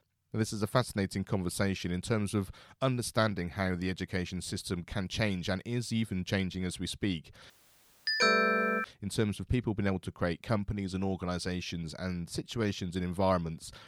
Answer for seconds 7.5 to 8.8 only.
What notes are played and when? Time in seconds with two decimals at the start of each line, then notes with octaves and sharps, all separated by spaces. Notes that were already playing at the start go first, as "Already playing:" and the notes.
8.07 A6
8.20 G3 A3 B4 E6 G6 D7